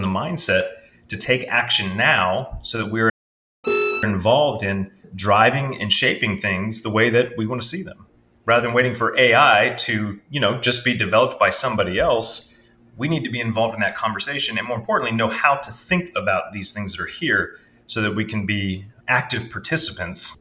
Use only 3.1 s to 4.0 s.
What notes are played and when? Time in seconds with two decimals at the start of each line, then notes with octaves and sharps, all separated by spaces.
3.67 F#4 G#4 E6